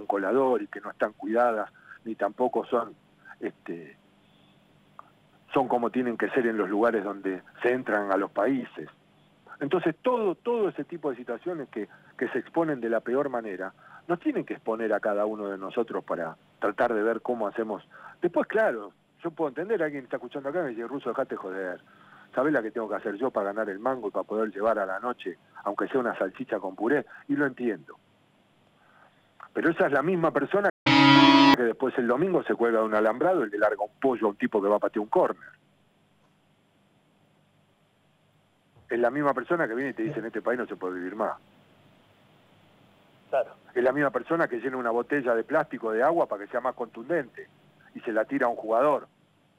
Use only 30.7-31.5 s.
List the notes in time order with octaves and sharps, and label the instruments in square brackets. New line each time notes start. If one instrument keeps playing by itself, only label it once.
[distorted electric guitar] C#3 [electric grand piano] C#4 D#4
[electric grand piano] D4 E4